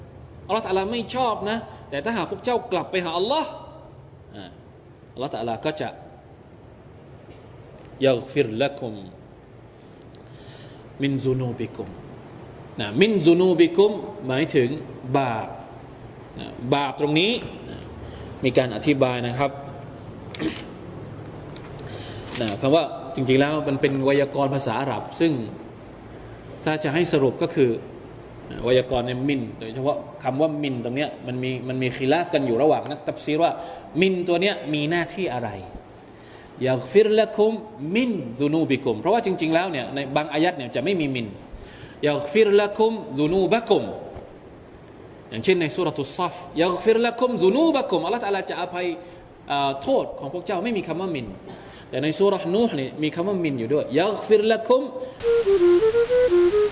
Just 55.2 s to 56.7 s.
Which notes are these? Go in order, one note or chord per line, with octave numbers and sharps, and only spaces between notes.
A#4
G4
F4
A4
A#4
B4
F4
G#4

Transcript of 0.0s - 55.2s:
อัลลอฮ์ตาลาไม่ชอบนะแต่ถ้าหากพวกเจ้ากลับไปหาอัลลอฮ์อัลลอฮ์ตะลาก็จะยักฟิรละคุมมินซูนูบิคุมนะมินซูนูบิคุมหมายถึงบาปนะบาปตรงนี้นะมีการอธิบายนะครับนะคำว่าจริงๆแล้วมันเป็นไวยากรณ์ภาษาอาหรับ ซึ่งถ้าจะให้สรุปก็คือไวยากรณ์เนี่ยมิน โดยเฉพาะคำว่ามินตรงเนี้ยมันมีมันมีคีลาฟกันอยู่ระหว่างนักตับซีว่ามินตัวเนี้ยมีหน้าที่อะไร يغفر لكم من ذنوبكم เพราะว่าจริง ๆ แล้วเนี่ยในบางอายัดเนี่ยจะไม่มีมิน อย่าฟิรละคุมดูนูบะคุมอย่างเช่นในสุรทุสซัฟอยาฟิรละคุมดูนูบะคุมอัลลอฮฺจะอภัย โทษของพวกเจ้าไม่มีคำว่า من แต่ใน سورة نوح นี่มีคำว่า من อยู่ด้วย يغفر لكم